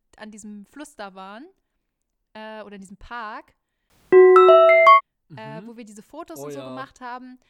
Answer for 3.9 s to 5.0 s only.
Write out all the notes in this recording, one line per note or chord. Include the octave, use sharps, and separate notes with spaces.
F#4
E6
E5
C7
C#6